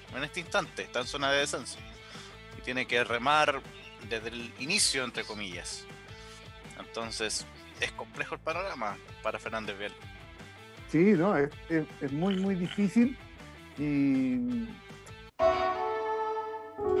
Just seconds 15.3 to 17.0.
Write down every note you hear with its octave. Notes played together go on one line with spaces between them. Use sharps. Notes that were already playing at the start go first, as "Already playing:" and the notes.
F#4 E5
A4
G#4
F#4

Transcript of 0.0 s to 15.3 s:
en este instante, está en zona de descenso. Y tiene que remar desde el inicio, entre comillas. Entonces, es complejo el panorama para Fernández Vial. Sí, no, es, muy, muy difícil. Y,